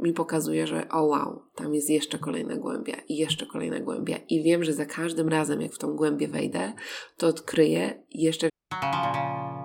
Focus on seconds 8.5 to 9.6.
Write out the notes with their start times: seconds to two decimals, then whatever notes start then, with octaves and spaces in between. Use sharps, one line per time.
8.71 F#3
8.82 C#3
8.93 F3
9.03 A#2
9.14 C#3